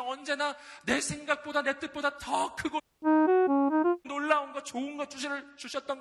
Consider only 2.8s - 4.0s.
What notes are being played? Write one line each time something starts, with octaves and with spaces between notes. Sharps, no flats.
D#4
F#4
C#4
D#4
F4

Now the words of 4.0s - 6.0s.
놀라운 것, 좋은 것 주셨던